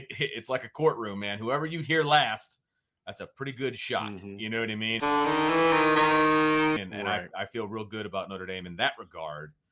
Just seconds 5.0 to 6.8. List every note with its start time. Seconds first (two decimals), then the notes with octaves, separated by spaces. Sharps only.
5.02 D3
5.25 D#3
5.49 E3
5.73 D#3
5.96 D#3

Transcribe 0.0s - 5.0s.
it it's like a courtroom, man. Whoever you hear last that's a pretty good shot. Mm-hmm. You know what I mean?